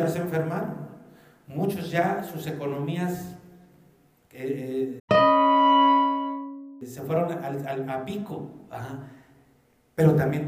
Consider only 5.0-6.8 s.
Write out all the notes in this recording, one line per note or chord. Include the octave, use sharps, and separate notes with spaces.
C#4 D#5 B5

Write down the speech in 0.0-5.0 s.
ya se enfermaron, muchos ya sus economías eh,